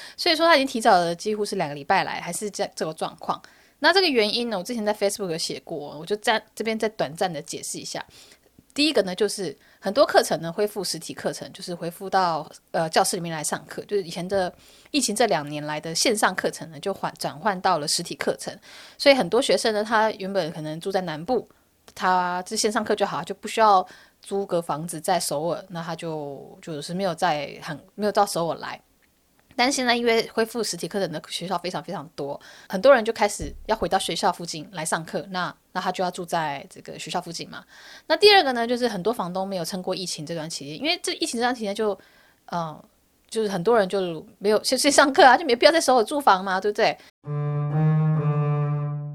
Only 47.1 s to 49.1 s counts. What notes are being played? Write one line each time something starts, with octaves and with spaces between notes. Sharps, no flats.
D3
D#3
D3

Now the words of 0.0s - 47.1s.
所以说他已经提早了几乎是两个礼拜来，还是这这个状况。那这个原因呢，我之前在 Facebook 有写过，我就在这边再短暂的解释一下。第一个呢，就是很多课程呢恢复实体课程，就是恢复到呃教室里面来上课，就是以前的疫情这两年来的线上课程呢，就换转换到了实体课程。所以很多学生呢，他原本可能住在南部，他这线上课就好，就不需要租个房子在首尔，那他就就是没有在很没有到首尔来。但是现在因为恢复实体课程的学校非常非常多，很多人就开始要回到学校附近来上课，那那他就要住在这个学校附近嘛。那第二个呢，就是很多房东没有撑过疫情这段期间，因为这疫情这段期间就，嗯。就是很多人就没有去 去上课啊，就没必要在首尔住房嘛，对不对？